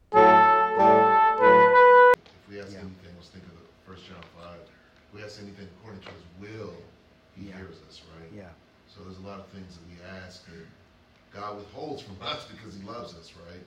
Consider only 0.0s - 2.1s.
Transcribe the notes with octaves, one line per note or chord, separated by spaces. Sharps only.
A2 F#3 A4
A2 G3 A4
A2 F#3 B4
B4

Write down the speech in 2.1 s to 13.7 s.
If we ask Yeah. anything, let's think of the First John five. If we ask anything according to His will, He Yeah. hears us, right? Yeah. So there's a lot of things that we ask that God withholds from us because He loves us, right?